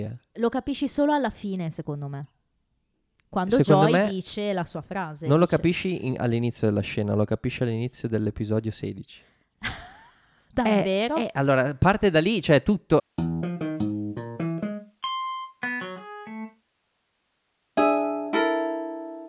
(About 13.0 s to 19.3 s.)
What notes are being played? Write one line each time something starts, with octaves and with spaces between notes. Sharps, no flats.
E2
F3
D#3
G#2
A#2
E3
G#3
C6
B3
F#3
G#4
A3
D4 G#4 E5
E4 A4 A#4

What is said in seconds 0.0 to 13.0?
eh. lo capisci solo alla fine, secondo me. Quando Secondo Joy me dice la sua frase. Non lo dice- capisci in- all'inizio della scena, lo capisci all'inizio dell'episodio 16. Davvero? Eh, allora, parte da lì, cioè tutto.